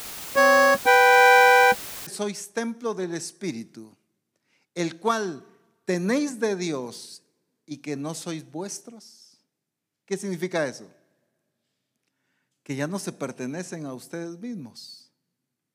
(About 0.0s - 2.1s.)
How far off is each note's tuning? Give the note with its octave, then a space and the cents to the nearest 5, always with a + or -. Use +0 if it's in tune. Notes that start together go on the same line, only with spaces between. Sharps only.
C4 -15 C#5 +0
B4 +0 G5 +0